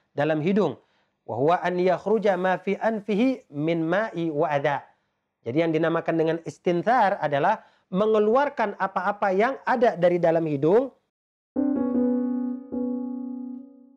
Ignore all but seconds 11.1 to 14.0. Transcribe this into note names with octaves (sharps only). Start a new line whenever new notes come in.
C4 D4
B3 C#4
B3 C#4
B3 C#4